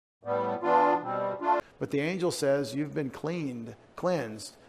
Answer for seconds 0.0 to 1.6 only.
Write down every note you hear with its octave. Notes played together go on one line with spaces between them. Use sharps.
A2 G3 B3
E3 B3 D4 F4
B2 G3 C4
A3 D4 F4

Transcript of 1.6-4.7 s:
But the angel says, You've been cleaned, cleansed